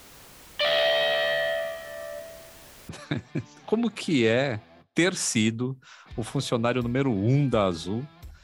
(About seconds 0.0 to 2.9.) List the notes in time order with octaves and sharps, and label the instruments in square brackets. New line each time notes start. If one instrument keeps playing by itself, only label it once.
[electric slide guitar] D5 E5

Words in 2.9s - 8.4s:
Né? Como que é ter sido o funcionário número um da Azul